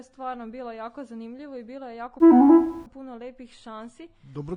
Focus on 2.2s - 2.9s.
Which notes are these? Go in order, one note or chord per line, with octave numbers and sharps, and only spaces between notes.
E4
B3
C#4
E4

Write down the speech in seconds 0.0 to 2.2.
stvarno bilo jako zanimljivo i bilo je jako